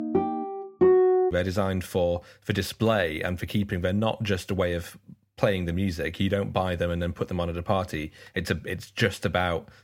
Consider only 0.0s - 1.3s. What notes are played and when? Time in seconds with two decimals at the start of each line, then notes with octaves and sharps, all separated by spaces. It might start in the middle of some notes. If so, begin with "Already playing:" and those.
Already playing: A#3 D#4
0.15 G4
0.81 F#4